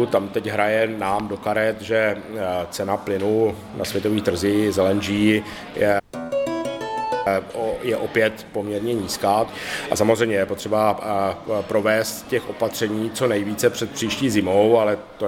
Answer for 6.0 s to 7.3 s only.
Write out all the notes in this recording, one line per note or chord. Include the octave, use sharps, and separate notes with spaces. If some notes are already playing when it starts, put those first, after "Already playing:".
E2
C#5
E4
C#4
A4
A5
B4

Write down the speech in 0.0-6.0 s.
Tam teď hraje nám do karet, že eh, cena plynu na světový trzí z LNG je,